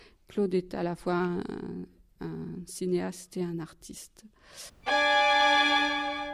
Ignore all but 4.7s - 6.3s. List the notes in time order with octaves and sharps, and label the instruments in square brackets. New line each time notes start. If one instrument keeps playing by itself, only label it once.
[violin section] D4 D5 G#5 D6